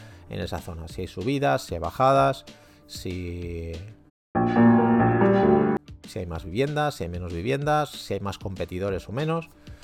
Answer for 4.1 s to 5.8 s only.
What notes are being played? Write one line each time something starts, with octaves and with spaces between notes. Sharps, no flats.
A#1
A#2
A#3
A#1
G3
D2